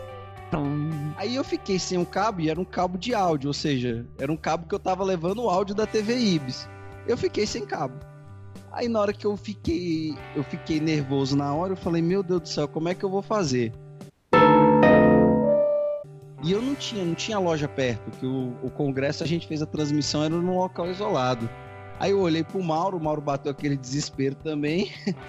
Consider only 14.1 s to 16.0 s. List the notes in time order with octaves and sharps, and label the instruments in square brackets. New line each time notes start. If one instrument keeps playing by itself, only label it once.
[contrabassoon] D2 [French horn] D#3 [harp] A4 [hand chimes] B4 A#5
[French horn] F2 [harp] D#5
[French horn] D5